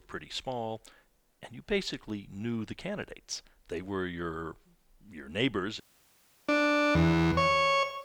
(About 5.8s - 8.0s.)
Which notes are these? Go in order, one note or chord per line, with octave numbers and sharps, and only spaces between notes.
D4
E2
C#5